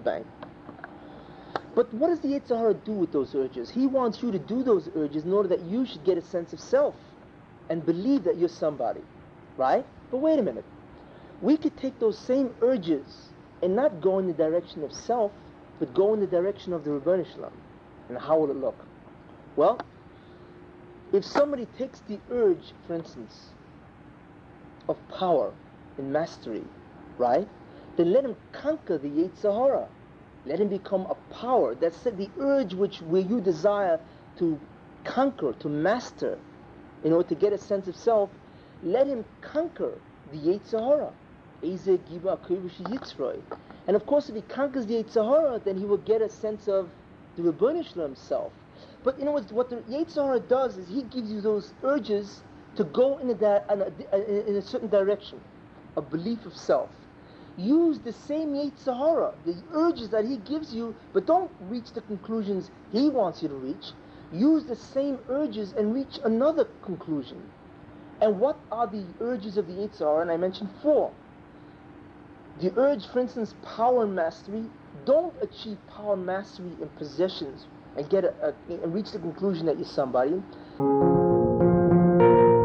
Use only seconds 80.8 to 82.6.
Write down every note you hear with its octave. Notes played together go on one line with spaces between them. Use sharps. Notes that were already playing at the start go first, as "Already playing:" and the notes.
Already playing: C#3 G#4
F3
A#2
F3
F3
A#2 A#4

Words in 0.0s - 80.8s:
bank. But what does the Yetzer Hara do with those urges? He wants you to do those urges in order that you should get a sense of self and believe that you're somebody, right? But wait a minute. We could take those same urges and not go in the direction of self, but go in the direction of the Rebbeinu Shalom. And how will it look? Well, if somebody takes the urge, for instance, of power and mastery, right? Then let him conquer the Yetzer Hara. Let him become a power. That's the urge which where you desire to conquer, to master, in order to get a sense of self. Let him conquer the Yetzer Hara. And of course, if he conquers the Yetzer Hara, then he will get a sense of the Rebbeinu himself. But you know what, what the Yetzer Hara does is he gives you those urges to go in a, di- in, a, in a, certain direction, a belief of self. Use the same Yetzer Hara, the urges that he gives you, but don't reach the conclusions he wants you to reach. Use the same urges and reach another conclusion. And what are the urges of the Yetzer Hara? And I mentioned four. The urge, for instance, power mastery. Don't achieve power mastery in possessions and get a, a, and reach the conclusion that you're somebody.